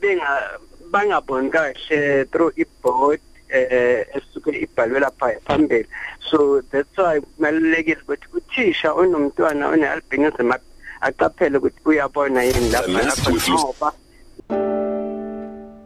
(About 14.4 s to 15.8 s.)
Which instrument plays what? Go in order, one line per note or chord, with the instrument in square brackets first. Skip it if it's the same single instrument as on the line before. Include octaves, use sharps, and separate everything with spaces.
[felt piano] A3 D4 G4 A4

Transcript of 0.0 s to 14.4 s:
benga bangaboni kahle through iboard eh esuke ibhalwe lapha phambili. So that's why kubalulekile ukuthi uthisha onomntwana one albinism ak- aqaphele ukuthi uyabona yini lapha lapha ngoba